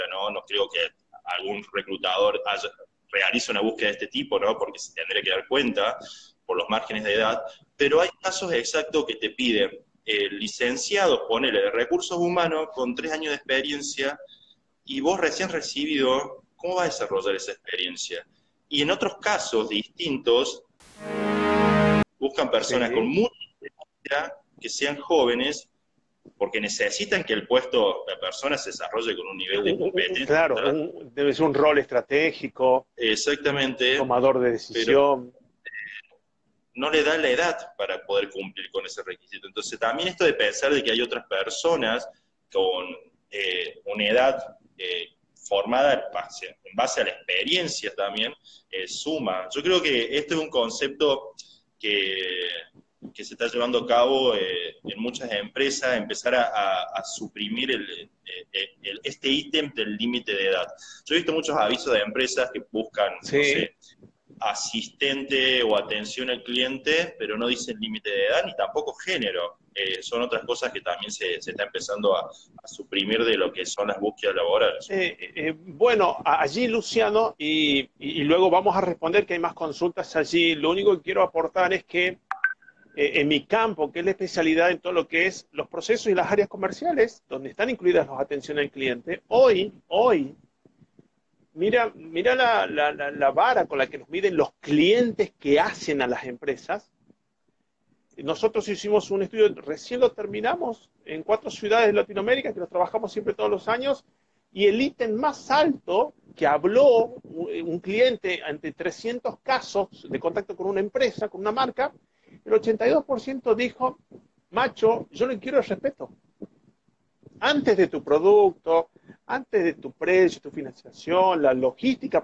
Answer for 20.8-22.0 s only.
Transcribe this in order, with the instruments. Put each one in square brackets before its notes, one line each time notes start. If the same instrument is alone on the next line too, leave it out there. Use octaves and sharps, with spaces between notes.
[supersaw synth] D#2 D#3 G#3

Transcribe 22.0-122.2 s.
buscan personas con mucha experiencia, que sean jóvenes, porque necesitan que el puesto de persona se desarrolle con un nivel de competencia. Claro, debe ser un rol estratégico. Exactamente. Tomador de decisión no le da la edad para poder cumplir con ese requisito. Entonces, también esto de pensar de que hay otras personas con eh, una edad eh, formada en base, a la experiencia también, eh, suma. Yo creo que este es un concepto que, que se está llevando a cabo en muchas empresas, empezar a, suprimir el, este ítem del límite de edad. Yo he visto muchos avisos de empresas que buscan, no sé, asistente o atención al cliente, pero no dice límite de edad ni tampoco género. Eh, son otras cosas que también se, está empezando a, suprimir de lo que son las búsquedas laborales. Eh, eh, bueno, allí Luciano, y, luego vamos a responder que hay más consultas allí. Lo único que quiero aportar es que en mi campo, que es la especialidad en todo lo que es los procesos y las áreas comerciales, donde están incluidas las atención al cliente, hoy, hoy, Mira, mira la, vara con la que nos miden los clientes que hacen a las empresas. Nosotros hicimos un estudio, recién lo terminamos, en cuatro ciudades de Latinoamérica, que lo trabajamos siempre todos los años, y el ítem más alto que habló un cliente ante 300 casos de contacto con una empresa, con una marca, el 82% dijo, macho, yo le quiero el respeto. Antes de tu producto, antes de tu precio, tu financiación, la logística